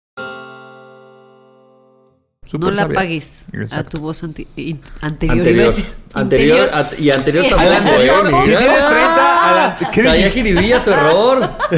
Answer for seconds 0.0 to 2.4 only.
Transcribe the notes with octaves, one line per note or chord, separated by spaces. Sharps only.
C3 A3 F6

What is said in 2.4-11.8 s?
Súper no la sabia. apagues a Exacto. tu voz anti- anterior. Anterior. a. Anterior, y anterior tampoco, ¿eh? Si tienes 30, adelante. ¿Qué Calla dijiste? jiribilla tu error.